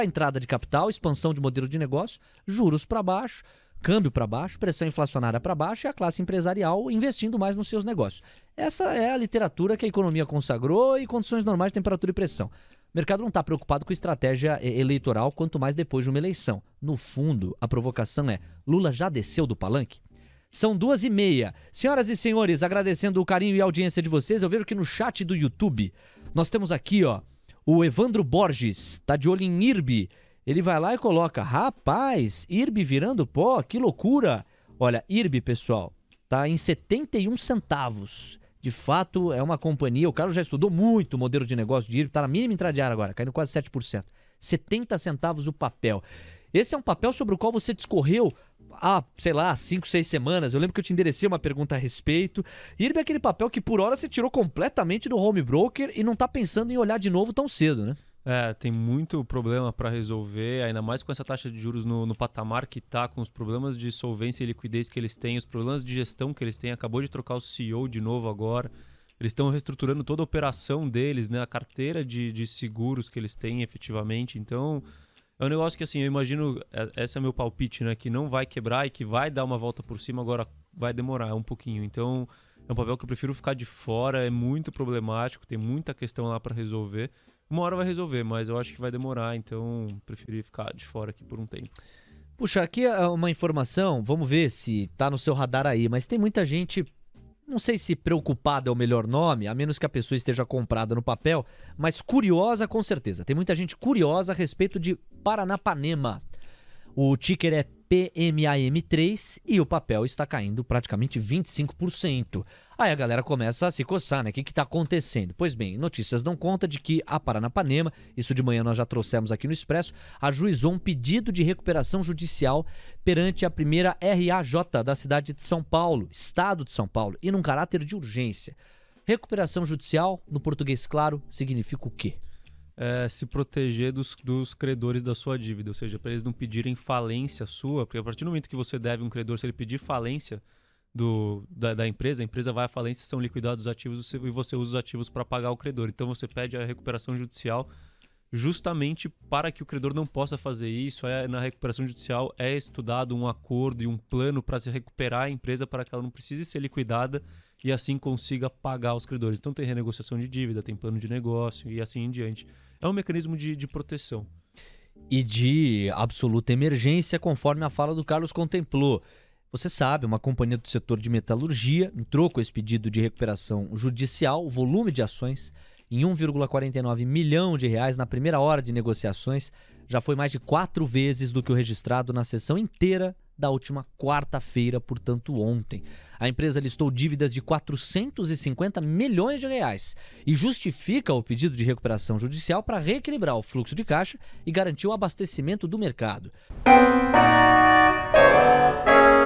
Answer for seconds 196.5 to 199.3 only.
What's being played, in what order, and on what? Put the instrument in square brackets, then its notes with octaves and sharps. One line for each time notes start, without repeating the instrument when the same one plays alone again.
[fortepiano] B3 C4 G5
[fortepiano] A#2 F#5 [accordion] D#4 F#4 D5
[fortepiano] C#2 C#5 D#5 [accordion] E3 C5
[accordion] D3 F#3 B3 [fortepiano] D5
[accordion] A#3 C#4 G#4 [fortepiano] C#5 D#5 E5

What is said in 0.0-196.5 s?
entrada de capital, expansão de modelo de negócio, juros para baixo, câmbio para baixo, pressão inflacionária para baixo e a classe empresarial investindo mais nos seus negócios. Essa é a literatura que a economia consagrou e condições normais de temperatura e pressão. O mercado não está preocupado com estratégia eh, eleitoral, quanto mais depois de uma eleição. No fundo, a provocação é: Lula já desceu do palanque? São duas e meia. Senhoras e senhores, agradecendo o carinho e a audiência de vocês, eu vejo que no chat do YouTube nós temos aqui, ó, o Evandro Borges, tá de olho em IRB. Ele vai lá e coloca, rapaz, IRB virando pó, que loucura. Olha, IRB, pessoal, tá em 71 centavos. De fato, é uma companhia, o Carlos já estudou muito o modelo de negócio de IRB, tá na mínima intradiária agora, caindo quase 7%. 70 centavos o papel. Esse é um papel sobre o qual você discorreu há, sei lá, 5, 6 semanas. Eu lembro que eu te enderecei uma pergunta a respeito. Ele é aquele papel que por hora você tirou completamente do home broker e não tá pensando em olhar de novo tão cedo, né? É, tem muito problema para resolver, ainda mais com essa taxa de juros no, no, patamar que tá, com os problemas de solvência e liquidez que eles têm, os problemas de gestão que eles têm. Acabou de trocar o CEO de novo agora. Eles estão reestruturando toda a operação deles, né? A carteira de, de seguros que eles têm efetivamente. Então, é um negócio que, assim, eu imagino, é, esse é meu palpite, né? Que não vai quebrar e que vai dar uma volta por cima, agora vai demorar um pouquinho. Então, é um papel que eu prefiro ficar de fora, é muito problemático, tem muita questão lá para resolver. Uma hora vai resolver, mas eu acho que vai demorar, então preferi ficar de fora aqui por um tempo. Puxa, aqui é uma informação, vamos ver se tá no seu radar aí, mas tem muita gente não sei se preocupada é o melhor nome, a menos que a pessoa esteja comprada no papel, mas curiosa com certeza. Tem muita gente curiosa a respeito de Paranapanema. O ticker é PMAM3 e o papel está caindo praticamente 25%. Aí a galera começa a se coçar, né? O que está acontecendo? Pois bem, notícias dão conta de que a Paranapanema, isso de manhã nós já trouxemos aqui no Expresso, ajuizou um pedido de recuperação judicial perante a primeira RAJ da cidade de São Paulo, estado de São Paulo, e num caráter de urgência. Recuperação judicial, no português claro, significa o quê? É, se proteger dos, dos credores da sua dívida, ou seja, para eles não pedirem falência sua, porque a partir do momento que você deve um credor, se ele pedir falência do, da, da empresa, a empresa vai à falência, são liquidados os ativos e você usa os ativos para pagar o credor. Então você pede a recuperação judicial justamente para que o credor não possa fazer isso. É, na recuperação judicial é estudado um acordo e um plano para se recuperar a empresa para que ela não precise ser liquidada e assim consiga pagar os credores. Então tem renegociação de dívida, tem plano de negócio e assim em diante. É um mecanismo de, de proteção. E de absoluta emergência, conforme a fala do Carlos contemplou. Você sabe, uma companhia do setor de metalurgia entrou com esse pedido de recuperação judicial, o volume de ações em 1,49 milhão de reais na primeira hora de negociações já foi mais de quatro vezes do que o registrado na sessão inteira da última quarta-feira, portanto ontem. A empresa listou dívidas de 450 milhões de reais e justifica o pedido de recuperação judicial para reequilibrar o fluxo de caixa e garantir o abastecimento do mercado.